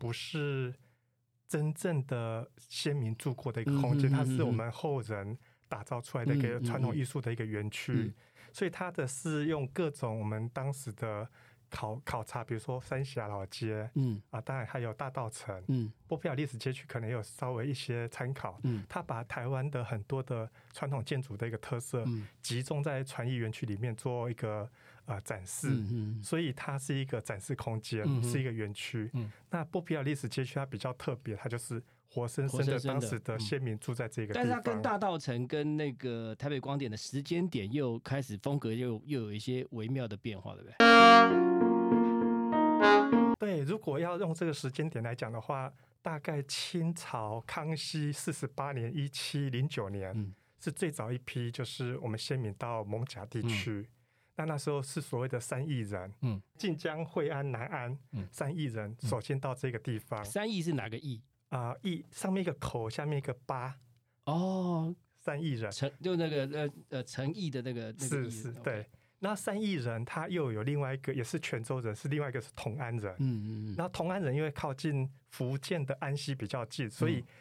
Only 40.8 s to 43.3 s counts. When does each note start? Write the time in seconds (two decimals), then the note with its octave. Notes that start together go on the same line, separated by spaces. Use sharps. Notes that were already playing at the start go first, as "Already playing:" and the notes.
Already playing: A#3 C#4
41.00 F#3
41.30 F4
41.61 A#3
41.92 A#3
42.21 A#3
42.52 D#4
42.82 G#3 C#4
43.12 A#3